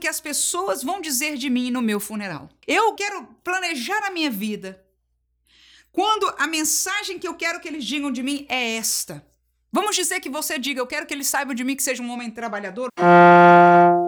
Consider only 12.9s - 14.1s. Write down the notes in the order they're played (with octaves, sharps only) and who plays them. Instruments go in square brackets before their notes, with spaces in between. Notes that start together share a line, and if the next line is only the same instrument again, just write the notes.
[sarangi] F3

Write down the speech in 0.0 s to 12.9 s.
que as pessoas vão dizer de mim no meu funeral. Eu quero planejar a minha vida. Quando a mensagem que eu quero que eles digam de mim é esta. Vamos dizer que você diga, eu quero que eles saibam de mim que seja um homem trabalhador